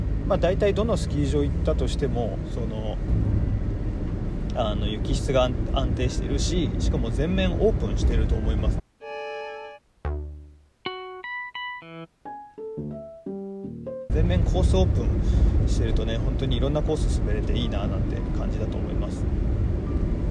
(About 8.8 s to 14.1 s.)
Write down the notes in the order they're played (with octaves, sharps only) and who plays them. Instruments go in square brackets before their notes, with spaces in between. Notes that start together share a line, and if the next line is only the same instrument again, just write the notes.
[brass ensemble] A4 [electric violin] D5 G#5
[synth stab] D2
[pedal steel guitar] F#4
B5
B5
E3
[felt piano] G#5
A4
D2
E5
G3
D#1
C5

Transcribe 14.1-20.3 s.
全面コースオープンしてるとね本当にいろんなコース滑れていいななんて感じだと思います。